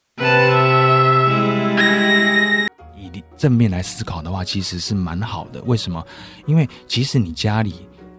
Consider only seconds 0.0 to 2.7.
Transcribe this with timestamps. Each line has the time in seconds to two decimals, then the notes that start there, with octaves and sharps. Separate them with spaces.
0.19 C3 B4 A5
0.51 E5
1.27 G3 G#3 E4
1.77 A#6